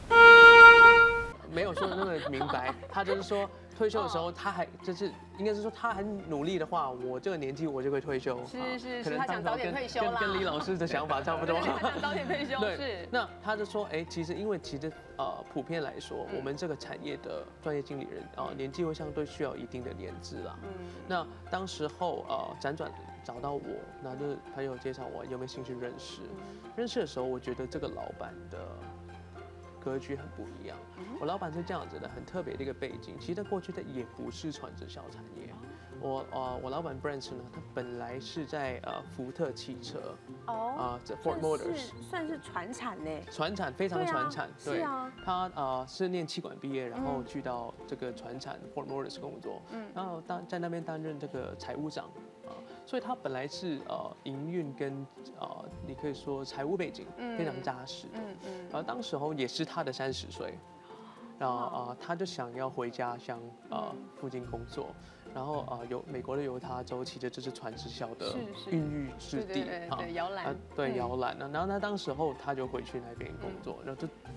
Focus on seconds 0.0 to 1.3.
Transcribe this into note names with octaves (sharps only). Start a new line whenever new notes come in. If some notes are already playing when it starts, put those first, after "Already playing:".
A#4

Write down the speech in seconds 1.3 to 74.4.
没有说的那么明白， 他就是说。退休的时候，他还就是应该是说他很努力的话，我这个年纪我就会退休。是是是，他想早点退休啦跟李老师的想法差不多。他想早点退休。对，那他就说，哎，其实因为其实呃，普遍来说，我们这个产业的专业经理人啊，年纪会相对需要一定的年资啦。嗯。那当时候呃，辗转找到我，那就是朋友介绍我，有没有兴趣认识？认识的时候，我觉得这个老板的。格局很不一样。我老板是这样子的，很特别的一个背景。其实他过去的也不是传直销产业。我呃，我老板 Branch 呢，他本来是在呃福特汽车 哦啊，这 Ford Motors 算是传产呢，传产非常传产。对啊，他呃是念气管毕业，然后去到这个传产 Ford Motors 工作，嗯，然后当在那边担任这个财务长。所以他本来是呃营运跟呃你可以说财务背景非常扎实的，嗯嗯，而当时候也是他的三十岁，然后啊他就想要回家乡啊附近工作，然后啊有美国的犹他州其实这是传直销的孕育之地啊，对摇篮，对摇篮。呢，然后他当时候他就回去那边工作，然后就